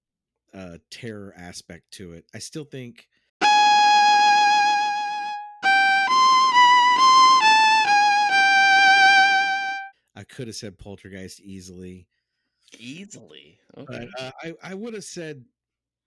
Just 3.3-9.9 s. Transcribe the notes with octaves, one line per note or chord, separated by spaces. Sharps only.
G#5
G5
C6
B5
C6
A5
G#5
G5